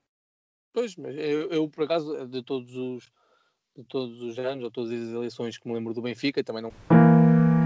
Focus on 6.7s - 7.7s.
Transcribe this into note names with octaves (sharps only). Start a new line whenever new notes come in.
E3 A#3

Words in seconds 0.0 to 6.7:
Pois, mas eu, eu, por acaso, de todos os de todos os anos, ou todas as eleições que me lembro do Benfica, também não